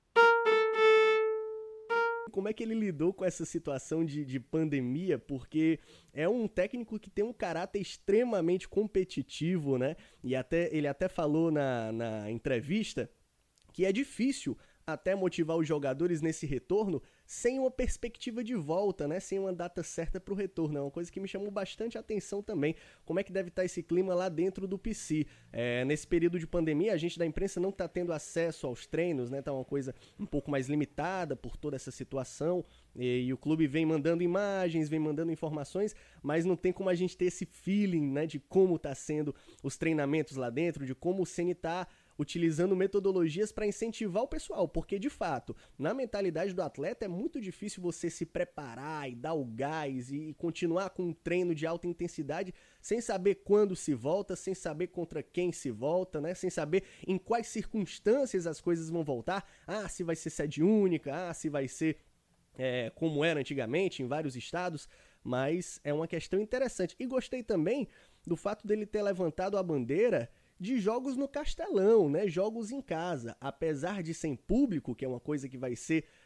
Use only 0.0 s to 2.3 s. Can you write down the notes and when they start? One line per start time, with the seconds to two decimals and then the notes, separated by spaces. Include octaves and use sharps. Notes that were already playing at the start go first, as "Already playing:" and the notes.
0.16 A#4
0.46 A4
0.75 A4
1.90 A#4